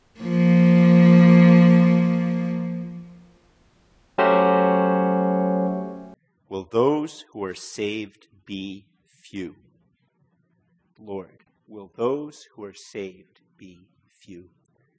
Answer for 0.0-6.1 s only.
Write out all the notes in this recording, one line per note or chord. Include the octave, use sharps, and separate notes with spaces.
F3 A#3
F#3 A3 C#4 F#4 G4 C5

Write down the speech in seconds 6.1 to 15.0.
will those who are saved be few? Lord, will those who are saved be few?